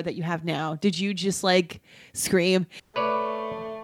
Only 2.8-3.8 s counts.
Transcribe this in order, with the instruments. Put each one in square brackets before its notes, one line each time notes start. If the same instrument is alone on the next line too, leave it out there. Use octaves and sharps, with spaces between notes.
[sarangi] A3 [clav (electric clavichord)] B4 C#5 D5